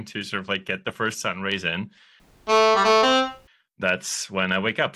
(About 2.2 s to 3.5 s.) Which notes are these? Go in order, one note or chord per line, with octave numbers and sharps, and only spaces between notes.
A3
G3
A3
C4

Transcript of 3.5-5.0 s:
that's when I wake up.